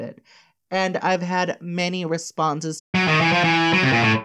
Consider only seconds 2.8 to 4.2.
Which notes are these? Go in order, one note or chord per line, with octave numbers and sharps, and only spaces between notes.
F#3
D#3
E3
F3
E3
F#3
C3
A#2
A2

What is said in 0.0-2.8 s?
it. And I've had many responses